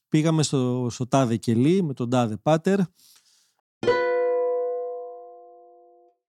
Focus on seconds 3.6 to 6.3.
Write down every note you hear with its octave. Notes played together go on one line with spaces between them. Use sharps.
F4 B4